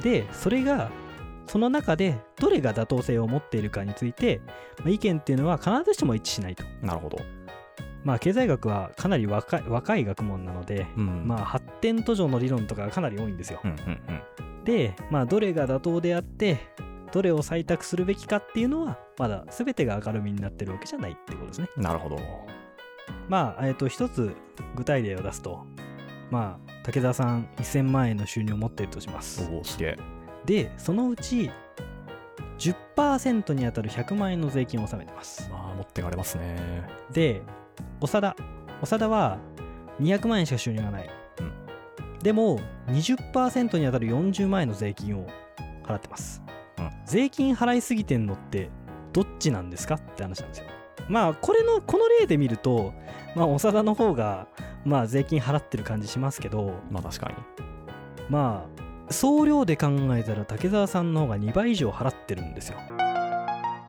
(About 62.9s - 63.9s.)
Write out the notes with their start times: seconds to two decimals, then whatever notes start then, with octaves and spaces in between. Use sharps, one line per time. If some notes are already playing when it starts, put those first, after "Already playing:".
Already playing: A#2 F3
62.99 F#5
63.15 F5
63.32 F5
63.48 G#5
63.64 A#5